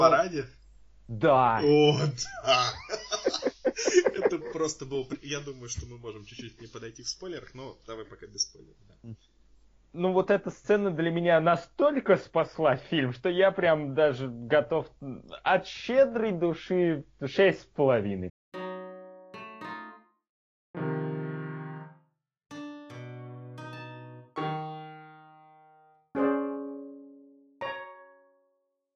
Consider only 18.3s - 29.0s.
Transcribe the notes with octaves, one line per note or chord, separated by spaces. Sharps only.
F#3 D#4
A3
D#4 F4
C3 D#3 F3
D4
B2
D#4
A5
D#3 C#6
C#4 G#4 C5 D5
C#5 A#5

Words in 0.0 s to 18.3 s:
параде? Да. О, да. Просто был... Я думаю, что мы можем чуть-чуть не подойти в спойлерах, но давай пока без спойлеров. Ну вот эта сцена для меня настолько спасла фильм, что я прям даже готов от щедрой души шесть с половиной